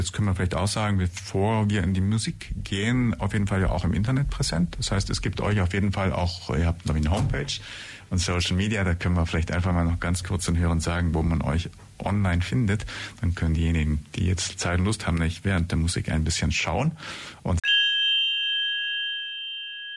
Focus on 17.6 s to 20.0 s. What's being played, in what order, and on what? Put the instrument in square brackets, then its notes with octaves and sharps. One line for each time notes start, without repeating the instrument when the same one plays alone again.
[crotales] G#6 E7 F7 G7